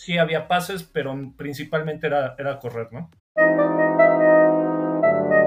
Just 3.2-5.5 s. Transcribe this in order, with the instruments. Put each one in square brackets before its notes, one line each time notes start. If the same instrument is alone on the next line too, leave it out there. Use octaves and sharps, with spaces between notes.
[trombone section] E3 G#3 C4 D#4 F#4 [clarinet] D#5
[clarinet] D5
D#5
E5
D#5
[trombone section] G2 D3 F#3 A3 D4 [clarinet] E5
[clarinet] D#5